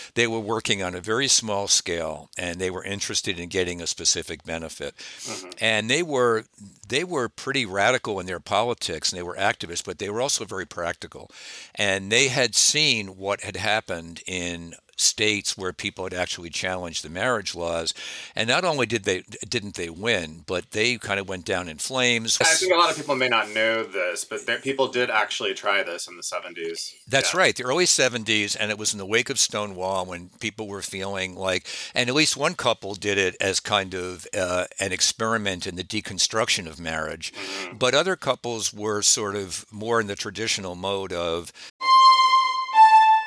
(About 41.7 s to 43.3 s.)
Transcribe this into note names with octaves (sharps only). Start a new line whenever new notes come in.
C6
A5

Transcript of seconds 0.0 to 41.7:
They were working on a very small scale, and they were interested in getting a specific benefit. Mm-hmm. And they were they were pretty radical in their politics, and they were activists, but they were also very practical. And they had seen what had happened in states where people had actually challenged the marriage laws, and not only did they didn't they win, but they kind of went down in flames. I think a lot of people may not know this, but there, people did actually try this in the seventies. That's yeah. right, the early seventies, and it was in the wake of Stonewall when people were feeling like, and at least one couple did it as kind of uh, an experiment in the deconstruction of marriage, mm-hmm. but other couples were sort of more in the traditional mode of